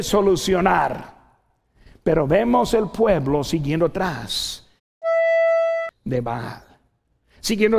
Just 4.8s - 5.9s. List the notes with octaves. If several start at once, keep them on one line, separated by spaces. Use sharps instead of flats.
E5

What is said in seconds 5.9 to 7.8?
de Baal, siguiendo